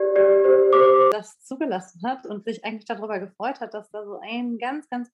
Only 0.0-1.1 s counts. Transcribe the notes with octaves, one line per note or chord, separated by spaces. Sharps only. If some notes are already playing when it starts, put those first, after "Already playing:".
Already playing: G4 D5
G4 D5
G4 C5
G4 C5 D6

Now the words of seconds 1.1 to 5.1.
das zugelassen hat und sich eigentlich darüber gefreut hat, dass da so ein ganz, ganz